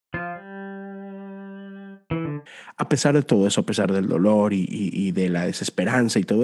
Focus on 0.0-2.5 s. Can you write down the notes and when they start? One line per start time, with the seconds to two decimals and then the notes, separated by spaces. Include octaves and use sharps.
0.14 F3 F4
0.36 G3
2.11 E3
2.25 D3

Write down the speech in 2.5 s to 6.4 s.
A pesar de todo eso, a pesar del dolor y, de la desesperanza y todo